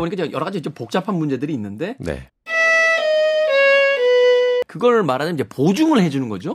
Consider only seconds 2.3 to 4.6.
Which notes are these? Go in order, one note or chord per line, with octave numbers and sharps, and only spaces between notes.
E5
D#5
C#5
B4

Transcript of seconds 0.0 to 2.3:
보니까 여러 가지 좀 복잡한 문제들이 있는데 네.